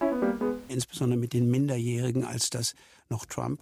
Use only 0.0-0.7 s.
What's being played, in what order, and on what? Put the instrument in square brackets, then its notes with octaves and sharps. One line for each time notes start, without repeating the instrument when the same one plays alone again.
[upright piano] C#4 E4
B3
G3 A#3
G#3 B3